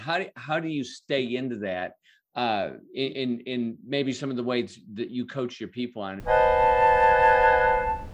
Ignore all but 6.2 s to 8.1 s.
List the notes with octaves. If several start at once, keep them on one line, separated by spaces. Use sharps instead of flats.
B4 C5 D#5 F#5 G#5 A5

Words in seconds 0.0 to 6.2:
how do how do you stay into that uh in in, maybe some of the ways that you coach your people on?